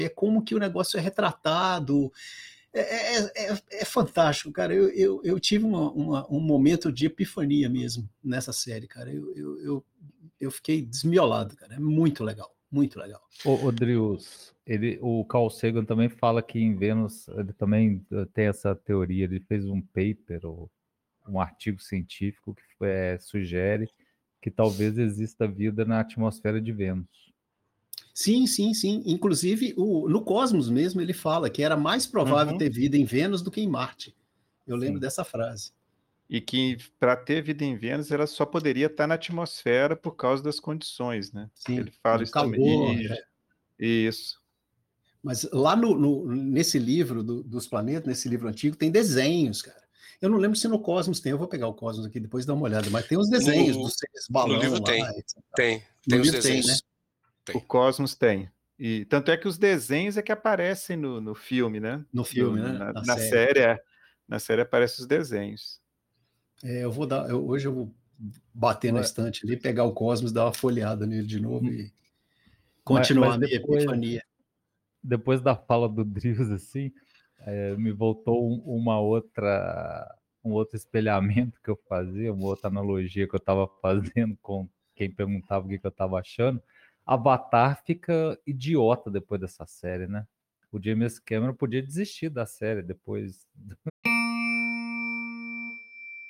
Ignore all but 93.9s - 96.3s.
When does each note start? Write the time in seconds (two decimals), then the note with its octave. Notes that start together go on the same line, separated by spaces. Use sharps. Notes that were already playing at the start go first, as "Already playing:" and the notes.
94.05 A#3 D7